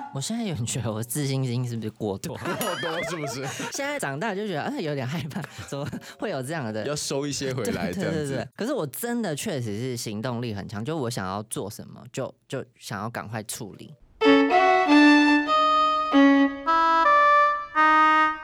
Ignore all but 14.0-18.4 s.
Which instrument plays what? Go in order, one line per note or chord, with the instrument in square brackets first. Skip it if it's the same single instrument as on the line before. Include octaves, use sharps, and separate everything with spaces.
[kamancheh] C#4 A4
F#4 E5
D4 A5
D#5
C#4
[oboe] E4
D5
D#4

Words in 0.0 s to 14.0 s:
我现在有觉得我自信心是不是过多？过多是不是？现在长大就觉得啊，有点害怕，怎么会有这样的？要收一些回来，对对对。可是我真的确实是行动力很强，就我想要做什么，就就想要赶快处理。